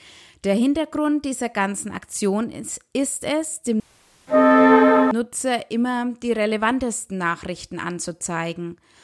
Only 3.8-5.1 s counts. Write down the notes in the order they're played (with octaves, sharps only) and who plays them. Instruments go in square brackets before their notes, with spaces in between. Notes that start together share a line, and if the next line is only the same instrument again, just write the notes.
[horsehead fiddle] C4 A4 [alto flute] D#5